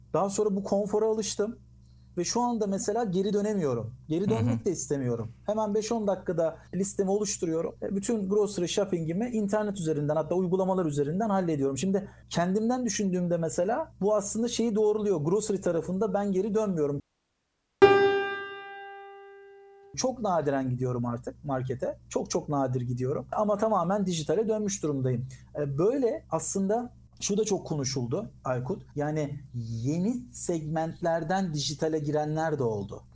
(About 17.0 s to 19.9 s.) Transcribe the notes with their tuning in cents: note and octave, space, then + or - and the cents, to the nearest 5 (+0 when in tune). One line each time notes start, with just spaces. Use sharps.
G4 +20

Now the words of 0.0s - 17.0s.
Daha sonra bu konfora alıştım. Ve şu anda mesela geri dönemiyorum. Geri dönmek de istemiyorum. Hemen 5-10 dakikada listemi oluşturuyorum. E, bütün grocery shopping'imi internet üzerinden hatta uygulamalar üzerinden hallediyorum. Şimdi kendimden düşündüğümde mesela bu aslında şeyi doğruluyor. Grocery tarafında ben geri dönmüyorum.